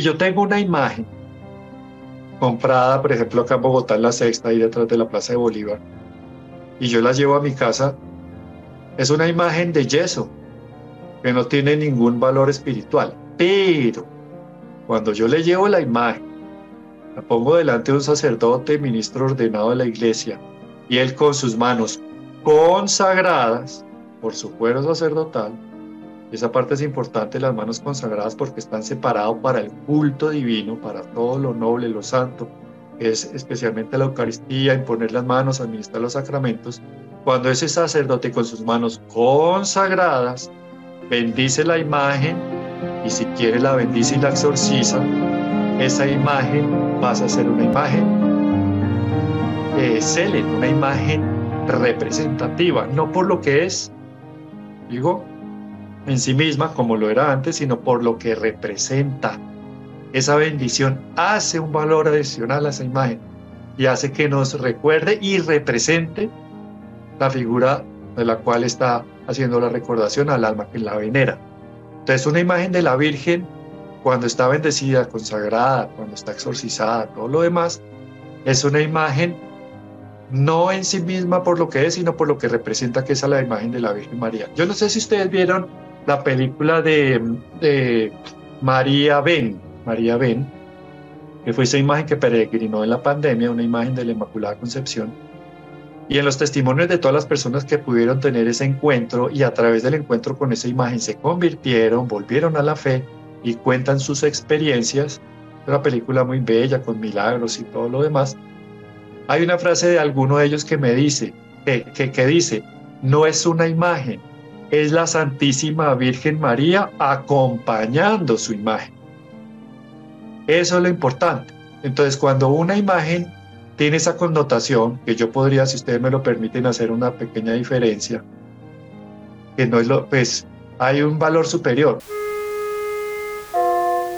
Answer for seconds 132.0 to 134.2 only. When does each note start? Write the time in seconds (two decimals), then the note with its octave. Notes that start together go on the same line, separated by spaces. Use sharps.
132.09 G#4
133.54 F4 B4 F5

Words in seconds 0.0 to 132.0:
yo tengo una imagen comprada, por ejemplo, acá en Bogotá, en la sexta, ahí detrás de la Plaza de Bolívar, y yo la llevo a mi casa, es una imagen de yeso, que no tiene ningún valor espiritual. Pero cuando yo le llevo la imagen, la pongo delante de un sacerdote, ministro ordenado de la iglesia, y él con sus manos consagradas por su cuero sacerdotal, esa parte es importante, las manos consagradas, porque están separados para el culto divino, para todo lo noble, lo santo, es especialmente la Eucaristía, imponer las manos, administrar los sacramentos. Cuando ese sacerdote con sus manos consagradas bendice la imagen, y si quiere la bendice y la exorciza, esa imagen pasa a ser una imagen eh, una imagen representativa, no por lo que es, digo, en sí misma como lo era antes, sino por lo que representa. Esa bendición hace un valor adicional a esa imagen y hace que nos recuerde y represente la figura de la cual está haciendo la recordación al alma que la venera. Entonces una imagen de la Virgen cuando está bendecida, consagrada, cuando está exorcizada, todo lo demás, es una imagen no en sí misma por lo que es, sino por lo que representa que es a la imagen de la Virgen María. Yo no sé si ustedes vieron la película de, María Ben, María Ben, que fue esa imagen que peregrinó en la pandemia, una imagen de la Inmaculada Concepción. Y en los testimonios de todas las personas que pudieron tener ese encuentro y a través del encuentro con esa imagen se convirtieron, volvieron a la fe y cuentan sus experiencias. Una película muy bella con milagros y todo lo demás. Hay una frase de alguno de ellos que me dice, que, que, dice, no es una imagen, es la Santísima Virgen María acompañando su imagen. Eso es lo importante. Entonces, cuando una imagen tiene esa connotación, que yo podría, si ustedes me lo permiten, hacer una pequeña diferencia, que no es lo, pues hay un valor superior,